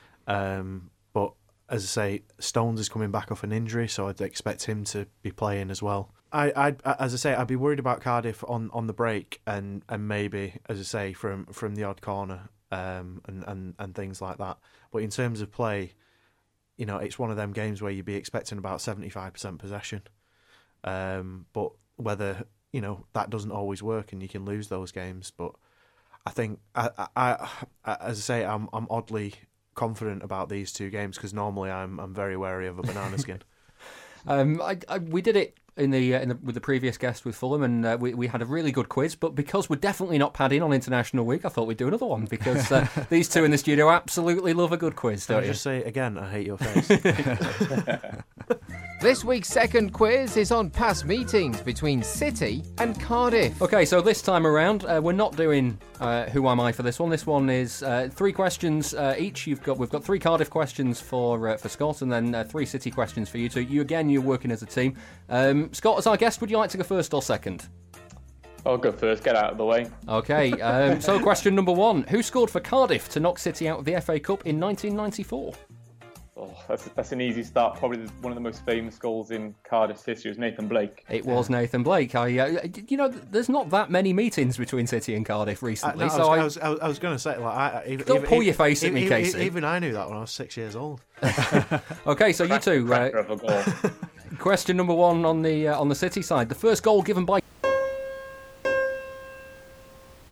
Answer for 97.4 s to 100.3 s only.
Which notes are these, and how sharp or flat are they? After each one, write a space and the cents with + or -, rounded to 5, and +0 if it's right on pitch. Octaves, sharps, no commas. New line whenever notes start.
C5 +40
C5 +25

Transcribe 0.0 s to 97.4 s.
Um, but as I say, Stones is coming back off an injury, so I'd expect him to be playing as well. I, I'd, as I say, I'd be worried about Cardiff on, on the break and, and maybe, as I say, from, from the odd corner um, and, and, and things like that. But in terms of play, you know, it's one of them games where you'd be expecting about 75% possession. Um, but whether, you know, that doesn't always work and you can lose those games. But I think, I, I, I as I say, I'm, I'm oddly confident about these two games because normally I'm I'm very wary of a banana skin. um, I, I, we did it in the, uh, in the, with the previous guest with Fulham, and uh, we we had a really good quiz. But because we're definitely not padding on International Week, I thought we'd do another one because uh, these two in the studio absolutely love a good quiz. Don't I you? Just say again. I hate your face. This week's second quiz is on past meetings between City and Cardiff. Okay, so this time around, uh, we're not doing uh, "Who Am I" for this one. This one is uh, three questions uh, each. You've got we've got three Cardiff questions for uh, for Scott, and then uh, three City questions for you two. You again, you're working as a team. Um, Scott, as our guest, would you like to go first or second? I'll go first. Get out of the way. Okay. Um, so, question number one: Who scored for Cardiff to knock City out of the FA Cup in 1994? Oh, that's, that's an easy start. Probably one of the most famous goals in Cardiff's history was Nathan Blake. It was Nathan Blake. I, uh, you know, there's not that many meetings between City and Cardiff recently. I, no, so I was, I was, I was going to say, like, I, even, don't even, pull your face at me, even, Casey. Even I knew that when I was six years old. okay, so you two. Uh, question number one on the uh, on the City side: the first goal given by